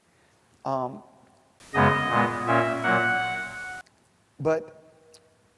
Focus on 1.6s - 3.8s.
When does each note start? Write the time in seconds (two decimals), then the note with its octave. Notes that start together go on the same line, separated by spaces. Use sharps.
1.74 F#2 C#3 G#3 B3 D#5
2.10 A#2 G#3 B3
2.46 A#2 A#3 C#4 E5
2.83 A#2 F#3 A#3 F#5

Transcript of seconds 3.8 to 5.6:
but